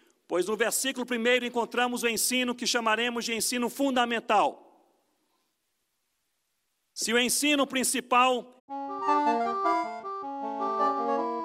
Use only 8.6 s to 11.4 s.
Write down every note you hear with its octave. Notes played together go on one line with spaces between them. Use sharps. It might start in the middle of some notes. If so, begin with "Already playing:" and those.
C#4
G4
A#5
D4 A5
A#3 A5
F5
G4 G5
E4 F5
A3
G4
C#4
A3
G4
C#4 D5
A#3
C#5
E4